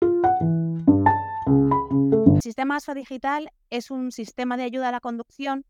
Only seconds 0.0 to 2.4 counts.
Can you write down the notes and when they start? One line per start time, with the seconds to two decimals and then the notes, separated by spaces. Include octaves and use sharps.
0.02 F4
0.24 F#5
0.41 E3
0.87 G2
1.06 A5
1.47 C#2
1.71 B5
1.90 C#3
2.12 A3
2.26 G1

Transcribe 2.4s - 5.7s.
sistema ASFA digital es un sistema de ayuda a la conducción